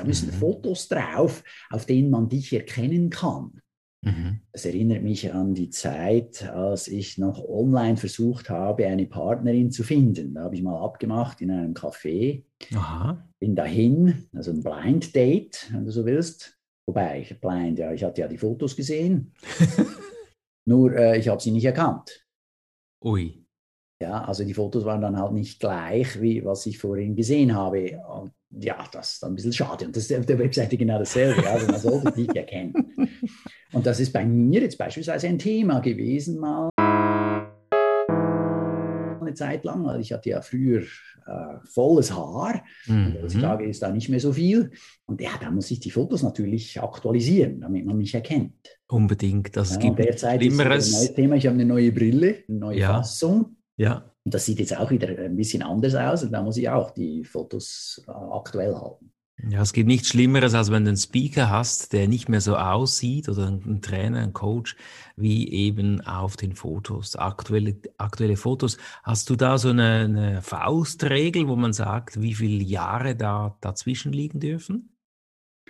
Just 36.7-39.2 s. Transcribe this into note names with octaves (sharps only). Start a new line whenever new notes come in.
G#2 E4 B5 E6
G#4 C#5 E5
G#2 E3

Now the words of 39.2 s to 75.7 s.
eine Zeit lang. weil Ich hatte ja früher äh, volles Haar. Mhm. Heutzutage ist da nicht mehr so viel. Und ja, da muss ich die Fotos natürlich aktualisieren, damit man mich erkennt. Unbedingt. Das ja, gibt derzeit. Ist ein neues Thema. Ich habe eine neue Brille, eine neue ja. Fassung. Ja. Und das sieht jetzt auch wieder ein bisschen anders aus. Und da muss ich auch die Fotos äh, aktuell halten. Ja, es gibt nichts Schlimmeres, als wenn du einen Speaker hast, der nicht mehr so aussieht oder ein Trainer, ein Coach, wie eben auf den Fotos, aktuelle, aktuelle Fotos. Hast du da so eine, eine Faustregel, wo man sagt, wie viele Jahre da dazwischen liegen dürfen?